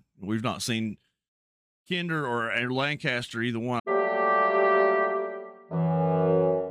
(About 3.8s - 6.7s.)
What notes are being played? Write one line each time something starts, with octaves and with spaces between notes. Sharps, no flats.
F#3 G3 A3 A#3 G4
F#2 E3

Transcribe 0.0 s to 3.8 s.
we've not seen Kinder or, or Lancaster either one.